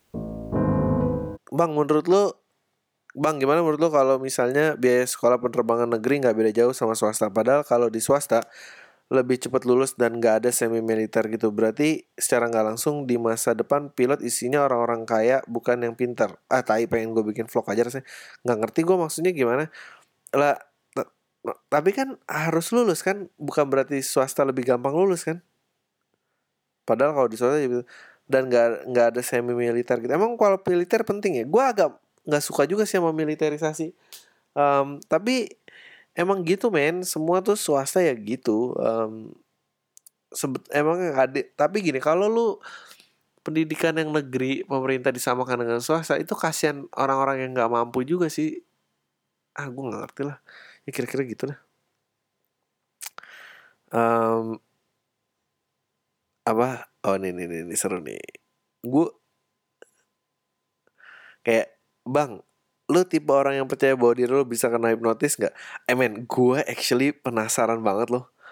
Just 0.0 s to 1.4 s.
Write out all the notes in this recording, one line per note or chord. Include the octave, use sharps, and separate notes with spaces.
A1
G1 D#2 G#2 B3 C4
B4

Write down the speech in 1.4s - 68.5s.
Bang menurut lo bang gimana menurut lo kalau misalnya biaya sekolah penerbangan negeri nggak beda jauh sama swasta? Padahal kalau di swasta lebih cepat lulus dan nggak ada semi militer gitu. Berarti secara nggak langsung di masa depan pilot isinya orang-orang kaya bukan yang pintar. Ah tai pengen gue bikin vlog aja rasanya. Nggak ngerti gue maksudnya gimana. Lah tapi kan harus lulus kan? Bukan berarti swasta lebih gampang lulus kan? Padahal kalau di swasta gitu. Dan nggak nggak ada semi militer gitu. Emang kalau militer penting ya? Gue agak nggak suka juga sih sama militerisasi. Um, tapi emang gitu men. Semua tuh swasta ya gitu. Um, sebet emang ada tapi gini kalau lu pendidikan yang negeri pemerintah disamakan dengan swasta itu kasihan orang-orang yang nggak mampu juga sih. Ah gue nggak ngerti lah. Ya kira-kira gitu lah um, apa? Oh ini ini ini seru nih. Gue kayak bang lu tipe orang yang percaya bahwa diri lu bisa kena hipnotis nggak? I mean, gue actually penasaran banget loh.